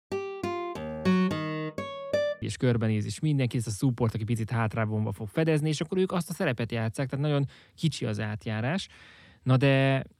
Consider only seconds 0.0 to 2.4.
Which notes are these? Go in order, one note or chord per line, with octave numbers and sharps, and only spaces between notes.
G4
F4
D#2
F#3
D#3
C#5
D5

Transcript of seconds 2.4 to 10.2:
és körbenéz, és mindenki, ez a support, aki picit hátrábbomba fog fedezni, és akkor ők azt a szerepet játszák, tehát nagyon kicsi az átjárás. Na de